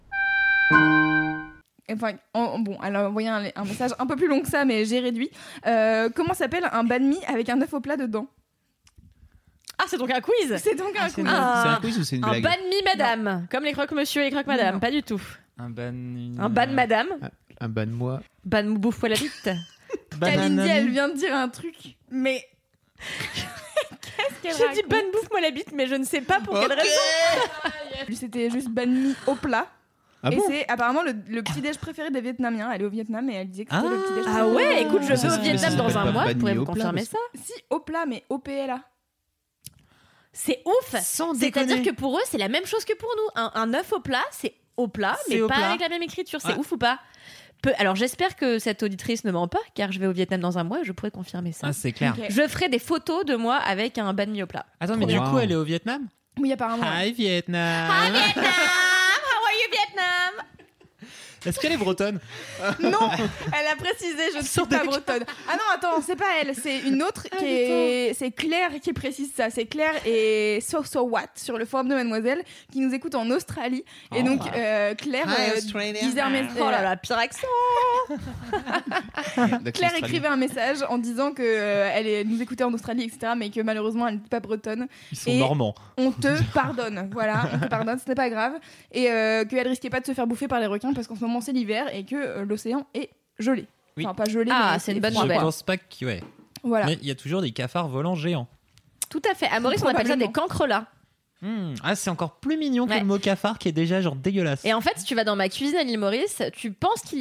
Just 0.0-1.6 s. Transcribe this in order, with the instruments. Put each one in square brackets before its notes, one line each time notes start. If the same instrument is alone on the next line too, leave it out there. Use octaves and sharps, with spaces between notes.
[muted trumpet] G5
[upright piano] D#3 C6 F#6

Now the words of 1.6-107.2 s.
Enfin, en- bon, elle a envoyé un, un message un peu plus long que ça, mais j'ai réduit. Euh, comment s'appelle un banh mi avec un œuf au plat dedans? Ah, c'est donc un quiz. C'est donc un. Ah. C'est un quiz ou c'est une Un blague ban mi madame, comme les croque monsieur et les croque madame, Non. pas du tout. Un ban. Un ban madame, Un ban de moi. ban mou bouffe la bite. Kalindi, elle vient de dire un truc, mais. Je dis raconte ban bouffe moi la bite, mais je ne sais pas pour quelle raison. C'était juste banh mi au plat. Ah et bon c'est apparemment le, le petit déj préféré des Vietnamiens. Elle est au Vietnam et elle disait que c'était le petit déj Ah préféré. ouais, écoute, je vais au Vietnam dans un pas mois, vous pourrez mi me au plat, confirmer ça Si, au plat, mais au PLA. C'est ouf Sans C'est-à-dire que pour eux, c'est la même chose que pour nous. Un, un œuf au plat, c'est au plat, mais pas plat. avec la même écriture. C'est Ouais. ouf ou pas? Peu- Alors j'espère que cette auditrice ne ment pas, car je vais au Vietnam dans un mois et je pourrais confirmer ça. Ah, c'est clair. Je ferai des photos de moi avec un banh mi au plat. Attends, mais du coup, elle est au Vietnam? Oui, apparemment. Hi Vietnam. Vietnam Est-ce qu'elle est bretonne Non, elle a précisé, je ne suis pas bretonne. Ah non, attends, c'est pas elle, c'est une autre qui est, c'est Claire qui précise ça. C'est Claire et So So What sur le forum de Mademoiselle qui nous écoute en Australie. Et Oh. donc euh, Claire Hi, euh, Australia. disait un Oh là là, pire accent Claire écrivait un message en disant que euh, elle est- nous écoutait en Australie, etc., mais que malheureusement elle n'était pas bretonne. Ils sont Et- normands. On te pardonne, voilà, on te pardonne, ce n'est pas grave. Et euh, qu'elle risquait pas de se faire bouffer par les requins parce qu'en ce moment c'est l'hiver et que euh, l'océan est gelé. Oui. Enfin, pas gelé, Ah, mais c'est une bonne Je nouvelle. pense pas que. Ouais. Voilà. Mais il y a toujours des cafards volants géants. Tout à fait. À Maurice, on appelle ça des cancrelats. Hmm. Ah, c'est encore plus mignon que Ouais. le mot cafard qui est déjà genre dégueulasse. Et en fait, si tu vas dans ma cuisine à l'île Maurice, tu penses qu'il